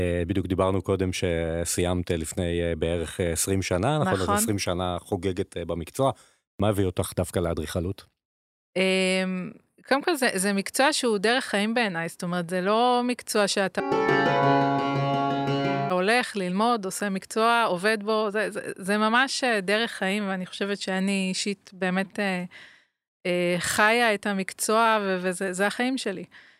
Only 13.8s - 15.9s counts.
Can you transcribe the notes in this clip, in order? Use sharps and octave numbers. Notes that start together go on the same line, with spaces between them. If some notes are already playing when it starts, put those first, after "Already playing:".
Already playing: C#4 G4
G3 A4
C#3 G4
C#4 B4
C#3
C#4
C#3
C#3
C#4
C#4
C#3
G3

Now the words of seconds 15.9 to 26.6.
הולך ללמוד, עושה מקצוע, עובד בו, זה, זה, זה ממש אה, דרך חיים ואני חושבת שאני אישית באמת אה, אה, חיה את המקצוע ו, וזה החיים שלי.